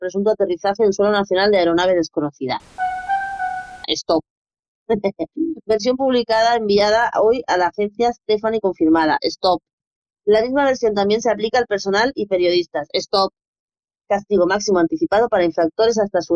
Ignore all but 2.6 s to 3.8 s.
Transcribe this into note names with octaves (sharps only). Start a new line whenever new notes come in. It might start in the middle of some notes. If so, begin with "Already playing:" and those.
F#5
G5
F#5